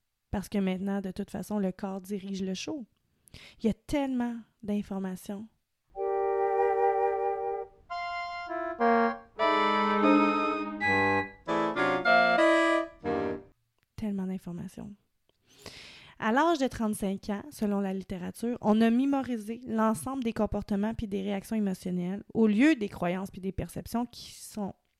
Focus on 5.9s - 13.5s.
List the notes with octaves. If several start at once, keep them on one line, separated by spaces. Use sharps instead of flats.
G4 A#4 D5 G5
F5 C6 F6
E4 F4
A#3 C#5 G5 C6
G#3 D#4 A4 D5 E5 B5
D4 C5 D#5 D#6
G2 G#5 B6
E3 A3 C4 E4 G#4 D5
C3 F#3 C#4 D4 F4
F3 A#3 C4 D5 E5 F5
E4 D5 D#5
E2 G2 A#2 D#3 G3 A#3